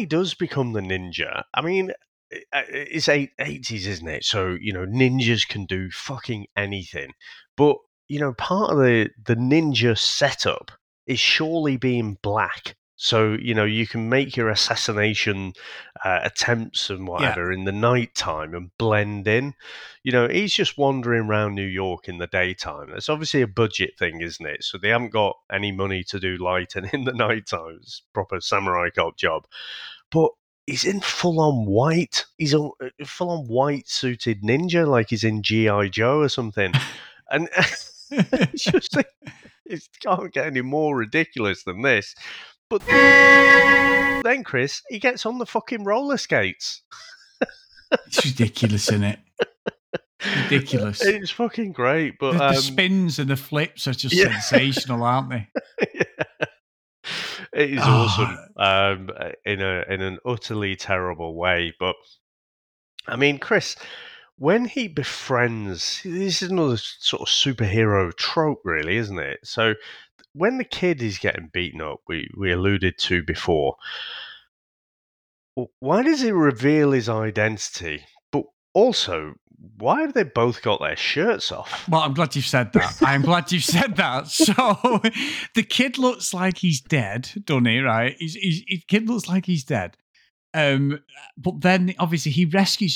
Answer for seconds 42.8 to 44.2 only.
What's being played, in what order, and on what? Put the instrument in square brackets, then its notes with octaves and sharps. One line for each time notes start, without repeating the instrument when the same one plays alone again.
[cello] C#4 B4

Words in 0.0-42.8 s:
he does become the ninja, I mean, it's eight eighties, isn't it? So you know, ninjas can do fucking anything. But you know, part of the the ninja setup is surely being black So you know you can make your assassination uh, attempts and whatever in the night time and blend in. You know he's just wandering around New York in the daytime. It's obviously a budget thing, isn't it? So they haven't got any money to do lighting in the night time. It's proper samurai cop job, but he's in full on white. He's a full on white suited ninja, like he's in GI Joe or something, and. it's just it can't get any more ridiculous than this. But